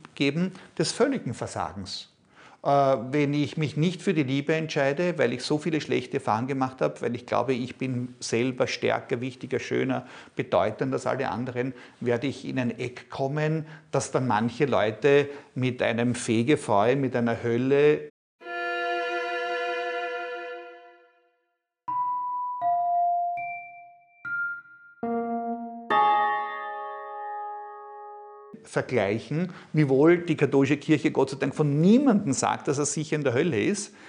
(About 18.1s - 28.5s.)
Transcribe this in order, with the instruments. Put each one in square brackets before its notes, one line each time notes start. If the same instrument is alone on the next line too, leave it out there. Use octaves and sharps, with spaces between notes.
[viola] F4 B4
[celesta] B5
F5
D7
F6
[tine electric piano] A#3
[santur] G#4 C#5 D#5 A5